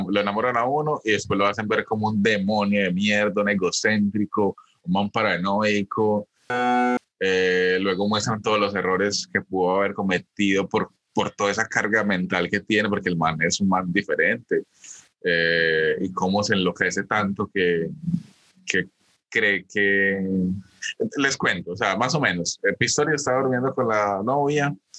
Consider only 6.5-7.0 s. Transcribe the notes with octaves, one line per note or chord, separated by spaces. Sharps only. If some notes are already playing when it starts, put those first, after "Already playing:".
Already playing: B2 F#4